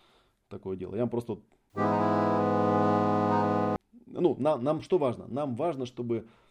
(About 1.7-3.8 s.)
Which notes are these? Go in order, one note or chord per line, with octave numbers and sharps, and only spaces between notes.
G#2 E3 G#3 B3 G4
E4
D#4
E4
D#4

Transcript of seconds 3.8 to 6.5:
ну, нам, нам что важно? Нам важно, чтобы